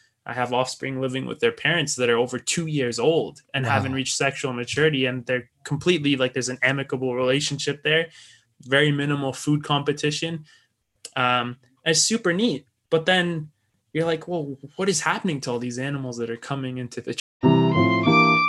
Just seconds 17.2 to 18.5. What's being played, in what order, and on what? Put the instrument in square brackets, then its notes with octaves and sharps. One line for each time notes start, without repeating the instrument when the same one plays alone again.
[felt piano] C3 E3 G3 [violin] A#5
[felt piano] A2 F3 C4 [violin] C6
[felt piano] E3 A#3 D4 G4 [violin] D6